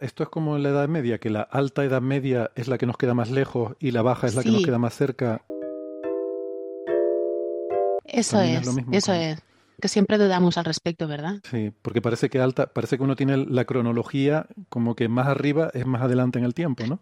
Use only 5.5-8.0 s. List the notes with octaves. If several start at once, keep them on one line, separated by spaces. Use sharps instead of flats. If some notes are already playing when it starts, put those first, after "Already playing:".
Already playing: D#4 G4 B4 D#5
D#5
E4 G4 B4 E5
F4 G#4 B4 D5 E5
G4 B4 D5 F5